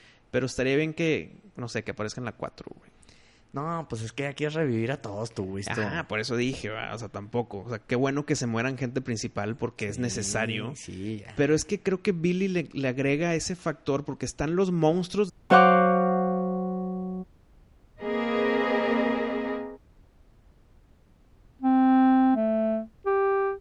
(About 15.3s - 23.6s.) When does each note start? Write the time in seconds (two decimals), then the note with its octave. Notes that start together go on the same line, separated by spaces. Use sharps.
15.50 F#3 F#4 C5 F5 F#5 D6
18.00 A#3 C4 G#4 A#4 B4 D#5
21.62 C4
22.36 A3
23.06 G4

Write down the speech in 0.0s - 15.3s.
Pero estaría bien que, no sé, que aparezca en la 4, güey. No, pues es que ya quieres revivir a todos tú, ¿viste? Ah, por eso dije, o sea, tampoco. O sea, qué bueno que se mueran gente principal porque es necesario. Sí, ya. Pero es que creo que Billy le, le agrega ese factor porque están los monstruos